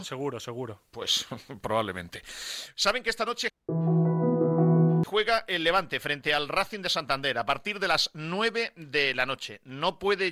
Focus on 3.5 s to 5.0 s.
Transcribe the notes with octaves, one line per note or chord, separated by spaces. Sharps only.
E3
F#4
B4
B3
E3
F#4
E3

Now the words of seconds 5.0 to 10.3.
juega el Levante frente al Racing de Santander a partir de las nueve de la noche. No puede